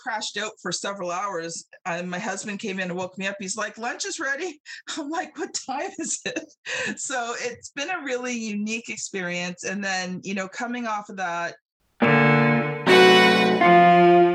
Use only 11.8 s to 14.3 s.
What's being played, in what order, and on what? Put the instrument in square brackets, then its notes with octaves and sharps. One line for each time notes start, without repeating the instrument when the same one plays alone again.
[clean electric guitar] A#2 A#3 [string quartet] D3
[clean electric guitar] C3 F#3 A3 [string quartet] F#4 B4 F#5
[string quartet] F3 [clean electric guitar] F4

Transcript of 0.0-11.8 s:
crashed out for several hours. And my husband came in and woke me up. He's like, lunch is ready. I'm like, what time is it? So it's been a really unique experience. And then, you know, coming off of that,